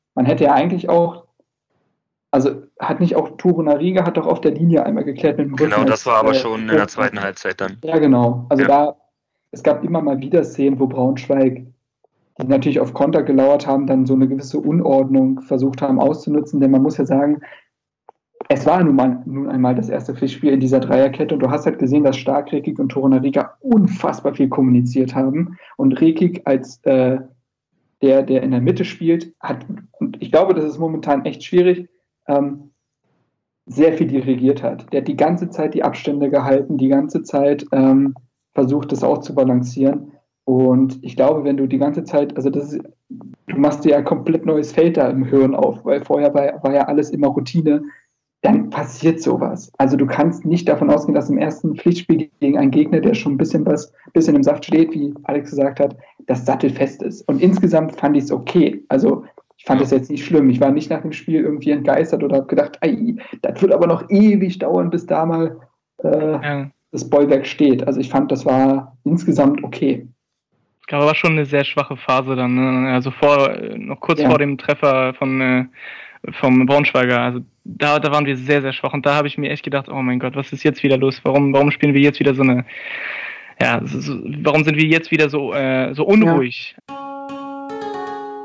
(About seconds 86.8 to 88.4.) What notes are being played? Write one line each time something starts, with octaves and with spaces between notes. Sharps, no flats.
C#4
C#4
A4
G#4
F#4
G#4